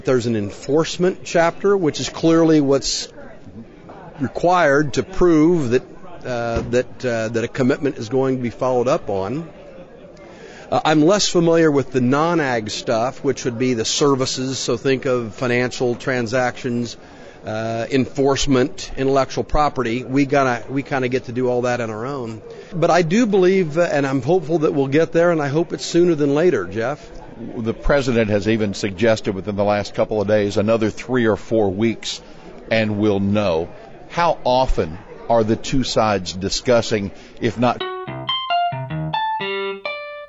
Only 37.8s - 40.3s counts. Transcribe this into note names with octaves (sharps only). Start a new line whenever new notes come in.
F#4
C2
C6
F5
C3
D#2
A5
G3
D5